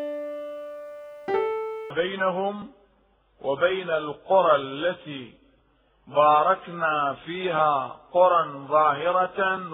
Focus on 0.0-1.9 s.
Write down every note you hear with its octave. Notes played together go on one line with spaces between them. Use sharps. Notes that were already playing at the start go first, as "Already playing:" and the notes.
Already playing: D4
G4
A4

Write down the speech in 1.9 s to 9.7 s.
بينهم وبين القرى التي باركنا فيها قرى ظاهرة